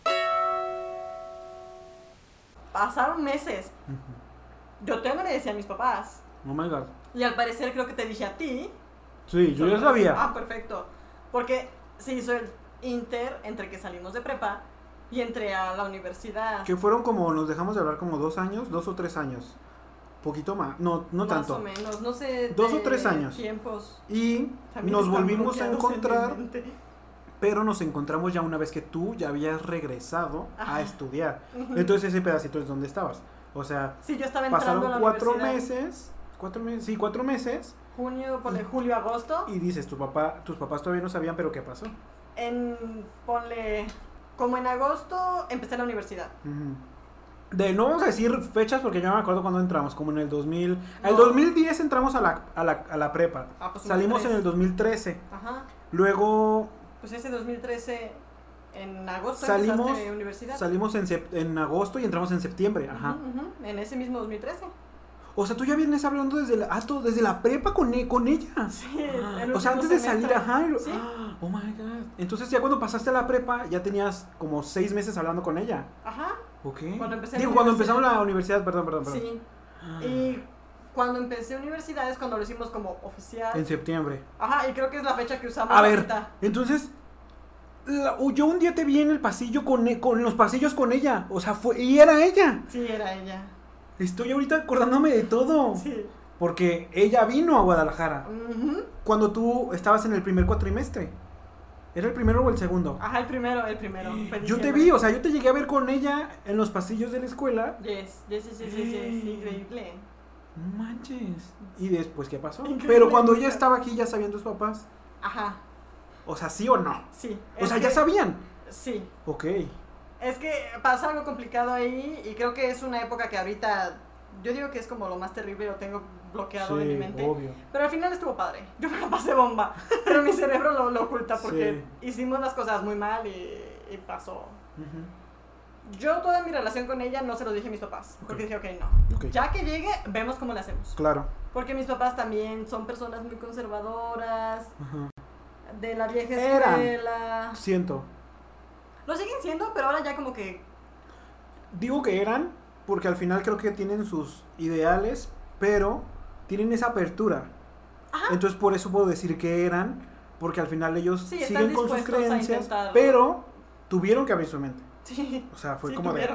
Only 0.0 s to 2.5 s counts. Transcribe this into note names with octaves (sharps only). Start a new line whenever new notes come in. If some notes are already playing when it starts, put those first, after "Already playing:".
F#4 C#5 E5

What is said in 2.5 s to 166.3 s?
pasaron meses. Yo tengo le decía a mis papás. Oh my god. Y al parecer creo que te dije a ti. Sí, yo ya sabía. Ah, perfecto. Porque se hizo el inter entre que salimos de prepa y entré a la universidad. Que fueron como, nos dejamos de hablar como dos años, dos o tres años. Poquito más, no, no tanto. Más o menos, no sé. Dos o tres años. Tiempos. Y nos volvimos a encontrar, pero nos encontramos ya una vez que tú ya habías regresado a estudiar. Entonces ese pedacito es donde estabas. O sea, sí, yo estaba pasaron cuatro meses, cuatro meses, sí, cuatro meses junio, ponle julio, agosto. Y dices, tu papá, tus papás todavía no sabían, pero ¿qué pasó? En, ponle, como en agosto empecé la universidad. De, no vamos a decir fechas porque yo no me acuerdo cuando entramos, como en el 2000. En el 2010 entramos a la, a la, a la prepa. Ah, pues Salimos en el 2013. Ajá. Luego... Pues ese 2013, en agosto salimos, universidad. Salimos en, en agosto y entramos en septiembre. Ajá. En ese mismo 2013. O sea, tú ya vienes hablando desde la, ah, desde la prepa con, e, con ella. Sí, o sea, antes de salir, ajá. ¿Sí? Ah, oh my God. Entonces, ya cuando pasaste a la prepa, ya tenías como seis meses hablando con ella. Ajá. Ok. Cuando empecé Digo, cuando empezamos la universidad, perdón, perdón, perdón. Sí. Ah. Y cuando empecé universidad es cuando lo hicimos como oficial. En septiembre. Ajá, y creo que es la fecha que usamos. A ver, entonces, yo un día te vi en el pasillo con, e, con los pasillos con ella. O sea, fue, y era ella. Sí, era ella. Estoy ahorita acordándome de todo. Sí. Porque ella vino a Guadalajara. Cuando tú estabas en el primer cuatrimestre. ¿Era el primero o el segundo? Ajá, el primero, el primero. Yo te vi, o sea, yo te llegué a ver con ella en los pasillos de la escuela. Yes, yes, yes, yes, yes, increíble. No manches. ¿Y después qué pasó? Pero cuando ella estaba aquí, ¿ya sabían tus papás? Ajá. O sea, ¿sí o no? Sí. O sea, ¿ya sabían? Sí. Ok. Es que pasa algo complicado ahí y creo que es una época que ahorita yo digo que es como lo más terrible, lo tengo bloqueado en mi mente. Obvio. Pero al final estuvo padre. Yo me la pasé bomba. pero mi cerebro lo, lo oculta porque hicimos las cosas muy mal y, pasó. Yo toda mi relación con ella no se lo dije a mis papás. Porque dije, ok, no. Ya que llegue, vemos cómo le hacemos. Claro. Porque mis papás también son personas muy conservadoras. De la vieja escuela. Siento. Lo siguen siendo, pero ahora ya como que... Digo que eran, porque al final creo que tienen sus ideales, pero tienen esa apertura. Entonces por eso puedo decir que eran, porque al final ellos siguen con sus creencias, pero tuvieron que abrir su mente. Sí. O sea, fue como de...